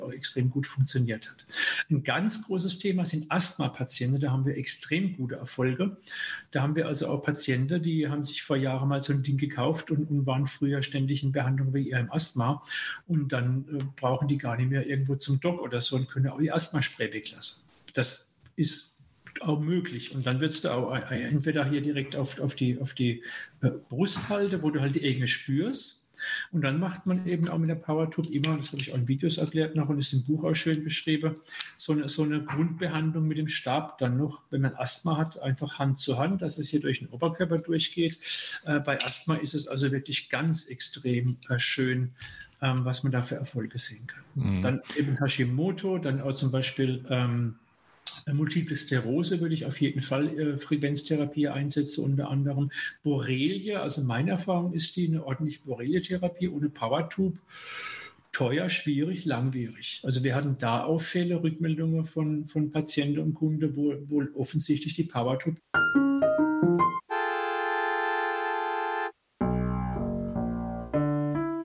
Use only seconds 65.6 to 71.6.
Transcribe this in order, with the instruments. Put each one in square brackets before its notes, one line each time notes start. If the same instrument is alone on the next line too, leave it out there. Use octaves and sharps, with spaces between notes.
[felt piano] F6
C#4
D#5
D#4
F3
C6
[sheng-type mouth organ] F4 G#4 A4 G5 A5
[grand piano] B1
F#1
A#1
D3
E4